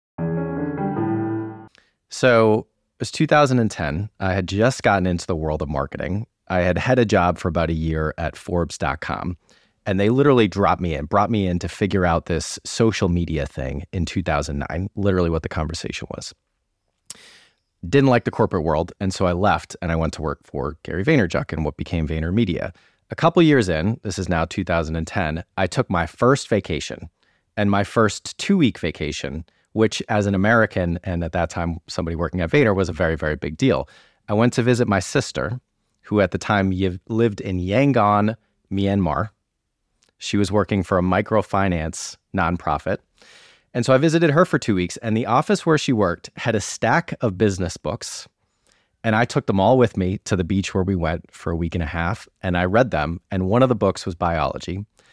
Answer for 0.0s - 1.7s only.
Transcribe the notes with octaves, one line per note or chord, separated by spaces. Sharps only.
E2
C#4
D3
G3
A2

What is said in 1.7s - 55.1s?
So it was 2010. I had just gotten into the world of marketing. I had had a job for about a year at Forbes.com. And they literally dropped me in, brought me in to figure out this social media thing in 2009, literally what the conversation was. Didn't like the corporate world. And so I left and I went to work for Gary Vaynerchuk and what became VaynerMedia. a couple years in, this is now 2010, I took my first vacation and my first two week vacation, which as an American and at that time somebody working at Vayner was a very, very big deal. I went to visit my sister, who at the time lived in Yangon, Myanmar. She was working for a microfinance nonprofit. And so I visited her for two weeks, and the office where she worked had a stack of business books. And I took them all with me to the beach where we went for a week and a half, and I read them. And one of the books was Buyology.